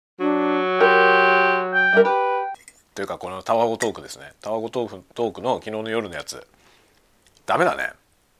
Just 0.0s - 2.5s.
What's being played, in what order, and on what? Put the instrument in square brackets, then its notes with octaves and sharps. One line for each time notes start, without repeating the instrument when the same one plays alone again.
[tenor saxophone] F#3 [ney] D4
[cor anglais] G4 [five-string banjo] A#4 [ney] C6
[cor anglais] G5
[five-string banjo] G3 A#4 [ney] E5
[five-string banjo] G4 [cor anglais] B4 [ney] G5